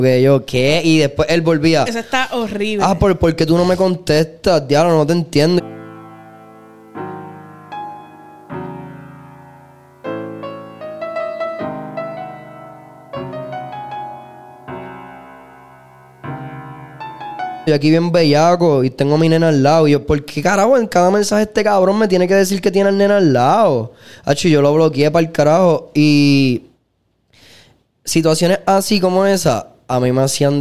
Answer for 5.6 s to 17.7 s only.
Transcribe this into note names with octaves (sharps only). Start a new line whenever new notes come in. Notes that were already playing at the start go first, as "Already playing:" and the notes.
Already playing: A2 E3 C4
G#2 D#3 F#3
G#5
E2 C#3 F#3
A2 E3 A3 C#4 C5
C#5
D#5
E5
E5
D#5
E5
C2 C3 D#3 G#3 D#5
E5
F#5
C#2 C3 F#3 C#5
D#5
F#5
G#5
G#5
C2 C3 F#3
C#2 C3 D#3
A5
G#5
F#5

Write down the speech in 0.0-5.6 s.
que yo, ¿qué? Y después él volvía. Eso está horrible. Ah, ¿por, ¿por qué tú no me contestas? Diablo, no te entiendo.